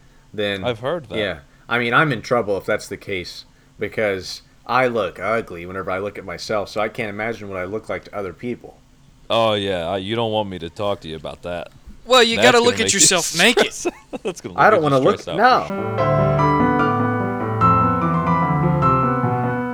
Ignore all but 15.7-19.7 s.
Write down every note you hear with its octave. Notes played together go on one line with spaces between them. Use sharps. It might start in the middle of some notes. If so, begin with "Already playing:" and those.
Already playing: G3
A2
D2 C5 E5
G3
D3 B5 D6
B3
A2 D6 F6
B3
G3
A2
F2 C6 E6
B3
E3 D6
C6
F2 B5 D6
D2
F3
C3 C6 E6
B3
B2
B3